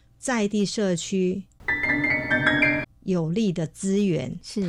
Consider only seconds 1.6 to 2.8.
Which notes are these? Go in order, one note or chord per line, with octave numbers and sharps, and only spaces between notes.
A6 B6
C7
A6 B6
C7
B6 C#7
G6 A6
G#6 A#6
C7 D7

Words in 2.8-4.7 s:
有利的资源，是。